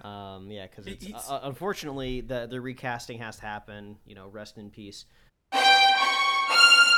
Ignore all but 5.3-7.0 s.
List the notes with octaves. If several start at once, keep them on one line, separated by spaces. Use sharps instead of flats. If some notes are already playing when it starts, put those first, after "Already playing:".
G5
C#6
F6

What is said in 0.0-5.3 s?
Um, yeah, because it's uh, unfortunately the the recasting has to happen. You know, rest in peace.